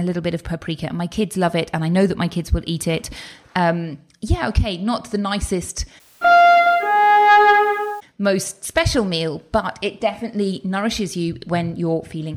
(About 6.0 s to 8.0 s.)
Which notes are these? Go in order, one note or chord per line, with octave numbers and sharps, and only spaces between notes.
F5
G#4